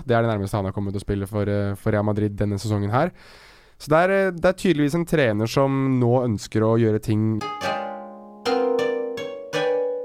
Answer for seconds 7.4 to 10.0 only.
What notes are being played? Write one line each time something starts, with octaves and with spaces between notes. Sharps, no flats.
G#4
G#3 F4 G4 C#5 D5
B3 C4 F4 A#4
D5
C#5
B4 C#5 D5 G5 G#5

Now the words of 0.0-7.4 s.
Det er det nærmeste han har kommet til å spille for, eh, for Real Madrid denne sesongen her. Så det er, eh, det er, tydeligvis en trener som nå ønsker å gjøre ting